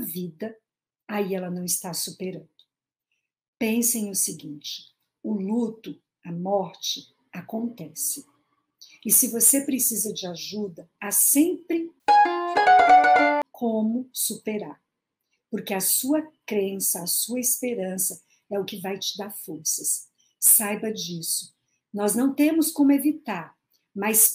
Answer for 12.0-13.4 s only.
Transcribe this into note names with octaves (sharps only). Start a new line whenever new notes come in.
G#5
F4
G#4 G#5
F#5
F5
D4 F#5
F#5
D4 F5